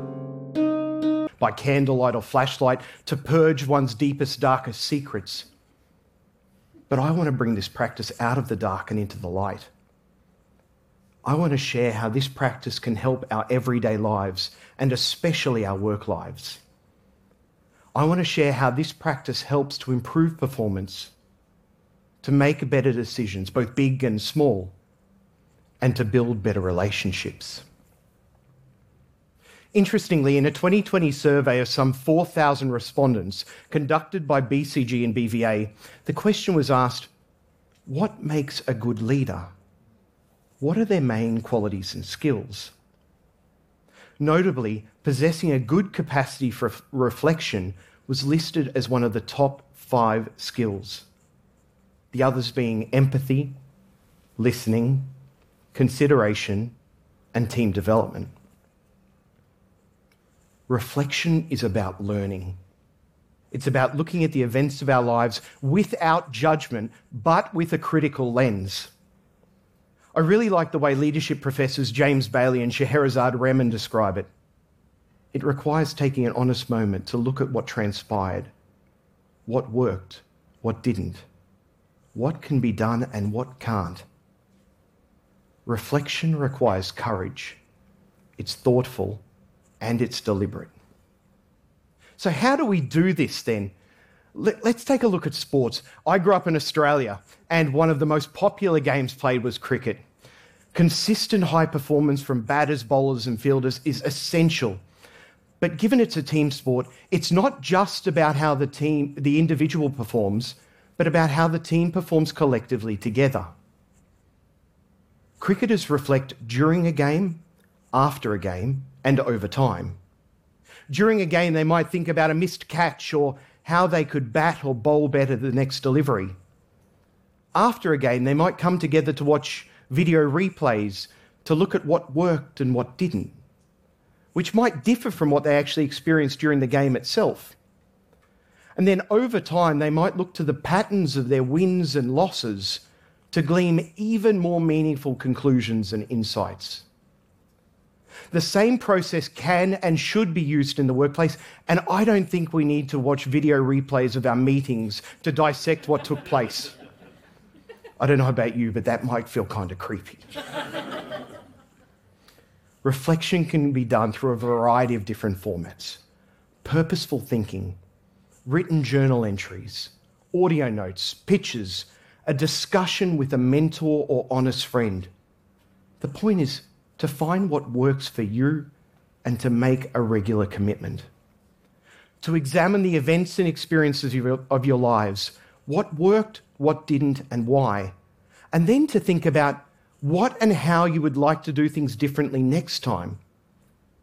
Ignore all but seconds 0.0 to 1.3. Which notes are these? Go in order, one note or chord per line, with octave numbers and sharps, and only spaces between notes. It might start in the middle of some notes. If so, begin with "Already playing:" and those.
Already playing: C#3 F#3 A3 C4 G4
D#4
D#4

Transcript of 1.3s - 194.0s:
by candlelight or flashlight to purge one's deepest, darkest secrets. But I want to bring this practice out of the dark and into the light. I want to share how this practice can help our everyday lives and especially our work lives. I want to share how this practice helps to improve performance, to make better decisions, both big and small, and to build better relationships. Interestingly, in a 2020 survey of some 4,000 respondents conducted by BCG and BVA, the question was asked what makes a good leader? What are their main qualities and skills? Notably, possessing a good capacity for reflection was listed as one of the top five skills. The others being empathy, listening, consideration, and team development. Reflection is about learning. It's about looking at the events of our lives without judgment, but with a critical lens. I really like the way leadership professors James Bailey and Scheherazade Rehman describe it. It requires taking an honest moment to look at what transpired, what worked, what didn't, what can be done and what can't. Reflection requires courage. It's thoughtful and it's deliberate. So, how do we do this then? Let's take a look at sports. I grew up in Australia, and one of the most popular games played was cricket. Consistent high performance from batters, bowlers, and fielders is essential. But given it's a team sport, it's not just about how the team, the individual performs, but about how the team performs collectively together. Cricketers reflect during a game, after a game, and over time. During a game, they might think about a missed catch or how they could bat or bowl better the next delivery. After a game, they might come together to watch video replays to look at what worked and what didn't, which might differ from what they actually experienced during the game itself. And then over time, they might look to the patterns of their wins and losses to glean even more meaningful conclusions and insights. The same process can and should be used in the workplace, and I don't think we need to watch video replays of our meetings to dissect what took place. I don't know about you, but that might feel kind of creepy. Reflection can be done through a variety of different formats purposeful thinking, written journal entries, audio notes, pictures, a discussion with a mentor or honest friend. The point is to find what works for you and to make a regular commitment. To examine the events and experiences of your, lives, what worked, what didn't, and why. And then to think about what and how you would like to do things differently next time.